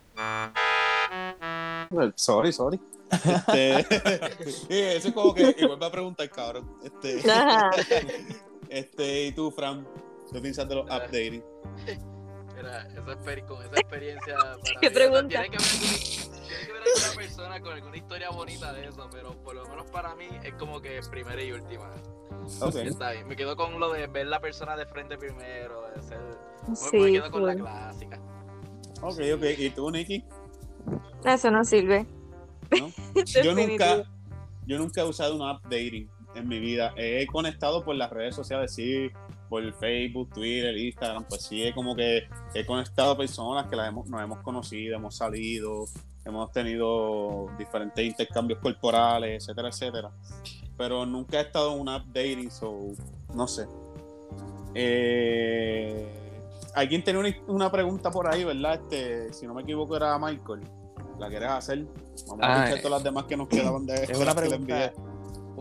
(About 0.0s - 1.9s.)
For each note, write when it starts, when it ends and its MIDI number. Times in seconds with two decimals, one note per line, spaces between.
0.17 0.44 45
0.17 0.44 86
0.55 1.05 69
0.55 1.05 71
0.55 1.05 75
0.55 1.05 77
0.55 1.05 79
0.55 1.05 80
1.09 1.29 54
1.41 1.82 52